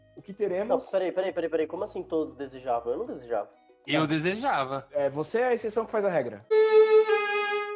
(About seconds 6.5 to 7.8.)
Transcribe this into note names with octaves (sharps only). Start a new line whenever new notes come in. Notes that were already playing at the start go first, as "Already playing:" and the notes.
Already playing: A4
G#4